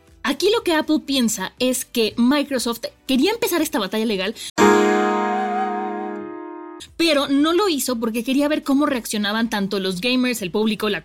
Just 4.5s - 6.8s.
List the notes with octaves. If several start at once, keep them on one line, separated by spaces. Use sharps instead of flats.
G#3 A#3 D#4 F4 G#4 F#5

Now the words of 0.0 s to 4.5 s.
Aquí lo que Apple piensa es que Microsoft quería empezar esta batalla legal,